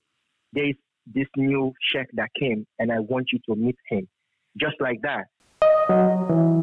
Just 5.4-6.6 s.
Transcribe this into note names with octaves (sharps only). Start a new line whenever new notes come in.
D#5
F#3
E3